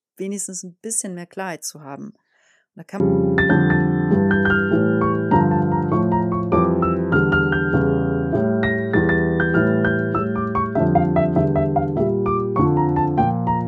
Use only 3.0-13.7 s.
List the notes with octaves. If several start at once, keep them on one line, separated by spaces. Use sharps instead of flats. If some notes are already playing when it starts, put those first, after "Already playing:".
Already playing: F2 C#3 G3
A6
F2 D3 G3 G6
A6
G2 E3 G3
G6
G6
F6
A2 E3 G3
C#6
G2 D3 F3 A#5
A5
A#5
A2 F3 C#6
A#5
C#6
F2 E3 G3 D6
E6
E2 D3 G3 F6
F6
G6
E2 C#3 G3
A2 G3
A#6
E2 E3 G3 A6
A6
G6
A2 E3 G3 F6
G6
A2 G3 E6
D6
C#6
F2 D3 G3 E5
F5
E5
E2 D3 G3 E5
E5
F5
A#2 G3 E5
D6
F2 D3 F3 C#6
A#5
A5
A#2 F3 G5
A#5